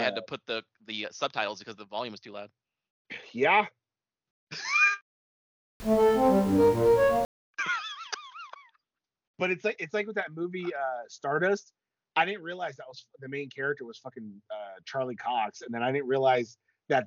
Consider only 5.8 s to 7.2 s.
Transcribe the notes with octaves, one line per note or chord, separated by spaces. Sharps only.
A3
A4
C4
G3
G2
A#4
A#2
A#4
C#5
A#3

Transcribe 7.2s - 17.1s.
but it's like it's like with that movie uh Stardust. I didn't realize that was the main character was fucking uh Charlie Cox, and then I didn't realize that